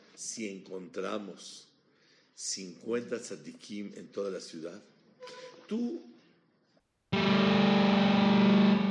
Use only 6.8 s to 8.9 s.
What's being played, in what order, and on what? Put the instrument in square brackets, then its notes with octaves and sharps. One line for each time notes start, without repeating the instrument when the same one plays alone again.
[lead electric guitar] G3 A3